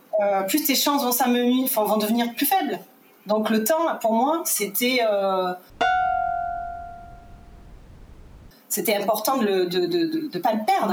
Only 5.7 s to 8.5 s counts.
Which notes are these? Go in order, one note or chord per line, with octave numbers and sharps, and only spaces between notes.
F5 F#5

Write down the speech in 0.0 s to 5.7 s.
plus tes chances vont vont devenir plus faibles. Donc le temps, pour moi, c'était euh,